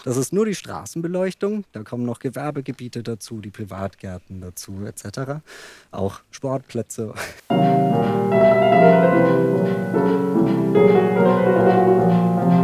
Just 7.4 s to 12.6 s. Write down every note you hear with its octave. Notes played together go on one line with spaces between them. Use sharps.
C3 D#3 F#3 F5
A#2 G3
B2 G3 E5
E5
E5
F5
C#3 F3 E5
A#4
B4
C5
C3 E3 G3 B4
A#2 F#3
C#3 F#3 A4
C3 E3 G3
A#2 F#3 G#4
F#4
B2 F#3 A#4
C5
B4
F#4
A#2 F#3 F4
F#4
F#4
F#4
A#2 F3
C3 F3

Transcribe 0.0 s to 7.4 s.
Das ist nur die Straßenbeleuchtung. Da kommen noch Gewerbegebiete dazu, die Privatgärten dazu, etc. Auch Sportplätze.